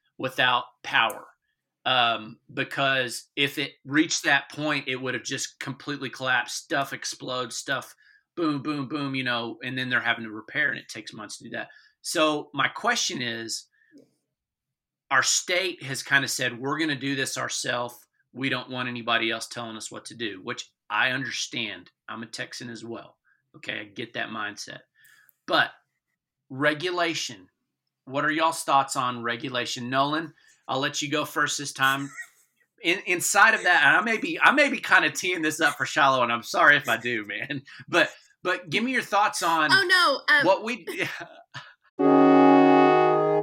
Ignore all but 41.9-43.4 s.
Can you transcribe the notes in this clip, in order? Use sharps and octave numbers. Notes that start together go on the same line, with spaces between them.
D#3 C#4 F#4 G#4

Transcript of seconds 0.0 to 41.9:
without power. Um, because if it reached that point, it would have just completely collapsed. Stuff explodes, stuff boom, boom, boom, you know, and then they're having to repair, and it takes months to do that. So my question is, our state has kind of said we're going to do this ourselves we don't want anybody else telling us what to do, which I understand. I'm a Texan as well. Okay, I get that mindset. But regulation, what are y'all's thoughts on regulation? Nolan, I'll let you go first this time. In, inside of that, and I may be I may be kind of teeing this up for Shiloh, and I'm sorry if I do, man. But but give me your thoughts on oh no um, what we